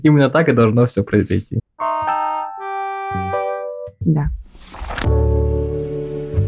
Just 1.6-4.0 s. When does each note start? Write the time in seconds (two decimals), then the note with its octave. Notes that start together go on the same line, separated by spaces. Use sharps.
1.80 D#4 E5 C6 C#6
2.07 G5 A5 E6
2.61 G4
3.15 F#2
3.33 B4 D5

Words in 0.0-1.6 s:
Именно так и должно все произойти.